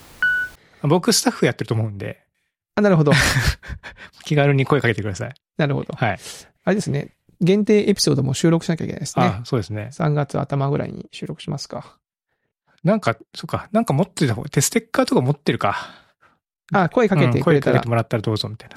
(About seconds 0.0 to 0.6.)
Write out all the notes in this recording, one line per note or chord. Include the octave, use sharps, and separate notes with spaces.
F#6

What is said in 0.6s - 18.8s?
僕スタッフやってると思うんで、あ、なるほど。気軽に声かけてください。なるほど。はい。あれですね。限定エピソードも収録しなきゃいけないですねあ。、そうですね。3月頭ぐらいに収録しますか。なんか、そっか、なんか持ってた方が、テステッカーとか持ってるか。あ、声かけてくれたらうん声かけて、もらったらどうぞみたいな。